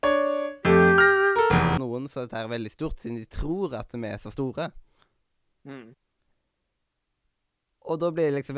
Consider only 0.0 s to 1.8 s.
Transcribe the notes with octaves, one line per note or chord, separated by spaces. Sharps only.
D4 C#5
F2 A3 G4
F6 A#6
A4 A#4
F1 E2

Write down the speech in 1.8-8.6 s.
noen så er dette veldig stort, siden de tror at vi er så store. Mm. Og da blir det liksom